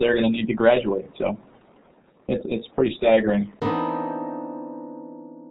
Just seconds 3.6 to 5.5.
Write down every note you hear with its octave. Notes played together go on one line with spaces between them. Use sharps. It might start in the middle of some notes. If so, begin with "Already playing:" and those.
E3 B3 C4 D4 D#4